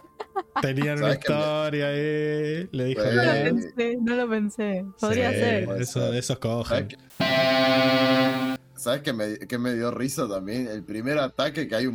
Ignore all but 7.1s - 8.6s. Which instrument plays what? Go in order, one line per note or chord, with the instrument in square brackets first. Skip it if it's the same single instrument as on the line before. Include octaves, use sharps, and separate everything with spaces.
[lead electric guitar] C4 E5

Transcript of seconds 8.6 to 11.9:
¿Sabes qué, ¿Sabes qué me, qué me dio risa también? El primer ataque que hay un